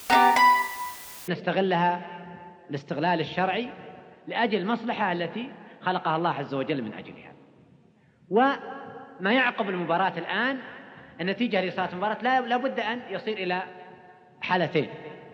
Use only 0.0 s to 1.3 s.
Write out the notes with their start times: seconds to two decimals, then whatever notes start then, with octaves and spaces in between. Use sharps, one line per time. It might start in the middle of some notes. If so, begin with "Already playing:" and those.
0.10 B3 D#4 G4 A#5
0.36 B5